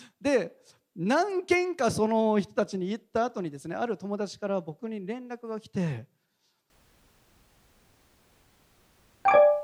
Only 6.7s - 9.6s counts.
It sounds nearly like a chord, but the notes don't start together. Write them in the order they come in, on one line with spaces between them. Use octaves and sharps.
G5 D6 G#5 D5